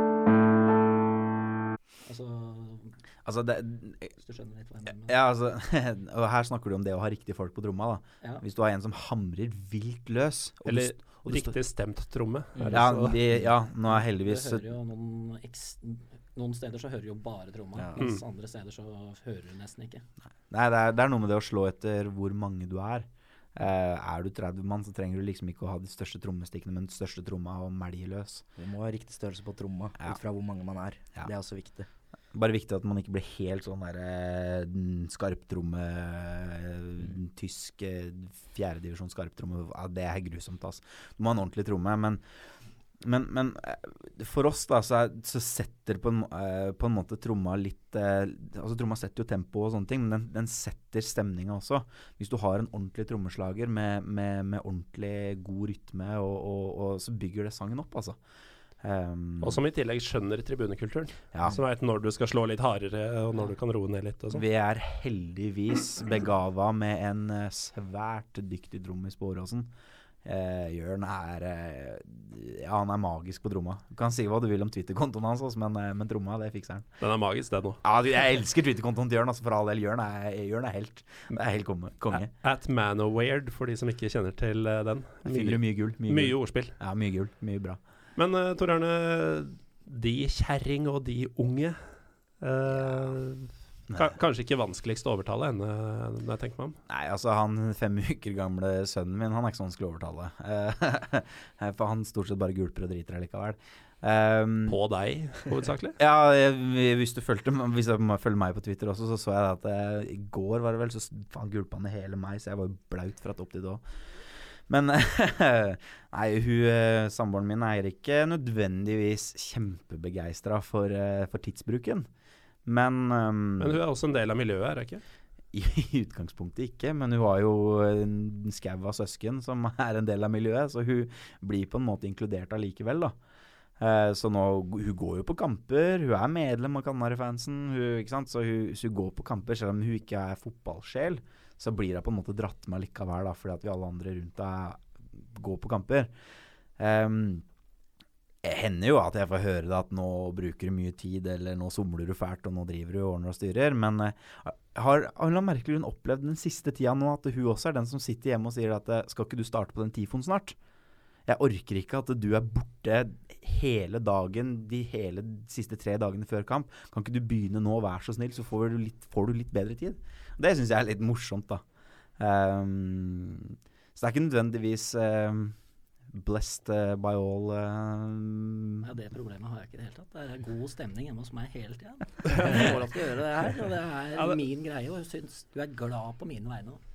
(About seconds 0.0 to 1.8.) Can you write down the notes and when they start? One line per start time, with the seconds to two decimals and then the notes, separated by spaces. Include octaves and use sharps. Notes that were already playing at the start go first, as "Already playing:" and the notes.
Already playing: A3 D4
0.26 A2
0.68 A4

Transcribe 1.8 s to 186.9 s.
Altså, Altså, det hvis du skjønner litt hva jeg mener? Ja, altså Og her snakker du om det å ha riktige folk på tromma, da. Ja. Hvis du har en som hamrer vilt løs og Eller og du riktig stemt tromme. er ja, de, ja, nå er Du heldigvis hører jo noen, eks, noen steder så hører du jo bare tromma, Ja. mens Mm. andre steder så hører du nesten ikke. Nei, det er, det er noe med det å slå etter hvor mange du er. Eh, er du 30 mann, så trenger du liksom ikke å ha de største trommestikkene, men den største tromma og melje løs. Du må ha riktig størrelse på tromma, Ja. ut fra hvor mange man er. Ja. Det er også viktig. Bare viktig at man ikke blir helt sånn derre skarptromme mm. Tysk eh, fjerdedivisjon skarptromme. Ja, det er grusomt, altså. Du må ha en ordentlig tromme. Men, men, men eh, for oss, da, så, er, så setter på en, eh, på en måte tromma litt eh, Altså Tromma setter jo tempo og sånne ting, men den, den setter stemninga også. Hvis du har en ordentlig trommeslager med, med, med ordentlig god rytme, og, og, og så bygger det sangen opp, altså. Um, Og som i tillegg skjønner tribunekulturen. ja. Som veit når du skal slå litt hardere, og når du kan roe ned litt sånn. Vi er heldigvis begava med en svært dyktig trommis på Åråsen. Eh, Jørn er eh, Ja, han er magisk på tromma. Du kan si hva du vil om Twitter-kontoen hans, altså, men, eh, men tromma, det fikser han. Den er magisk, den òg. Ja, jeg elsker Twitter-kontoen til Jørn, altså, for all del. Jørn er, Jørn er helt. Er helt konge. konge. At Manoweird, for de som ikke kjenner til eh, den. My, finner du mye gull. Mye, Mye gull. ordspill. Ja, mye gull. Mye bra. Men uh, Tor Arne, de kjerring og de unge eh, ka Kanskje ikke vanskeligst å overtale henne, når jeg tenker meg om. Nei, altså han fem uker gamle sønnen min, han er ikke så vanskelig å overtale. Eh, for han stort sett bare gulper og driter allikevel. Um, På deg, hovedsakelig. Ja, jeg, hvis du fulgte Hvis du følger meg på Twitter også, så så jeg at jeg, i går var det vel, så faen gulpa han i hele meg, så jeg var jo blaut fra topp til tå. Men Nei, hun eh, samboeren min er ikke nødvendigvis kjempebegeistra for, eh, for tidsbruken. Men, um, Men hun er også en del av miljøet, er hun ikke? i, I utgangspunktet ikke, men hun har jo en skau av søsken som er en del av miljøet, så hun blir på en måte inkludert allikevel, da. Eh, så nå, hun går jo på kamper, hun er medlem av Kanarifansen, hun, så hun, hvis hun går på kamper selv om hun ikke er fotballsjel. Så blir hun på en måte dratt med likevel, da, fordi at vi alle andre rundt henne går på kamper. Um, hender jo at jeg får høre det at nå bruker du mye tid, eller nå somler du fælt, og nå driver du og ordner og styrer, men eh, har av Merkelund opplevd den siste tida nå at hun også er den som sitter hjemme og sier at eh, skal ikke du starte på den Tifon snart? Jeg orker ikke at du er borte hele dagen, de hele siste tre dagene før kamp. Kan ikke du begynne nå, vær så snill, så får du litt, får du litt bedre tid? Det syns jeg er litt morsomt, da. Um, så det er ikke nødvendigvis ehm, blessed eh, by all ehm, Ja, Det problemet har jeg ikke i det hele tatt. Det er god stemning hjemme hos meg hele tida. Jeg får lov til å gjøre det her, og det er Ja, det- min greie. Og jeg syns du er glad på mine vegne